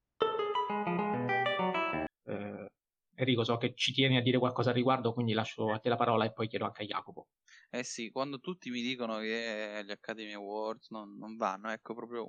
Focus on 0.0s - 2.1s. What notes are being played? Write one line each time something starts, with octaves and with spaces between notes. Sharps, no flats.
A4
G#4
B5
G#3
F3
G#3
B2
G4
D5
F#3
E4
D#2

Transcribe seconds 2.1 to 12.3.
Eh, Enrico, so che ci tieni a dire qualcosa al riguardo, quindi lascio a te la parola e poi chiedo anche a Jacopo. Eh sì, quando tutti mi dicono che gli Academy Awards non, non vanno, ecco proprio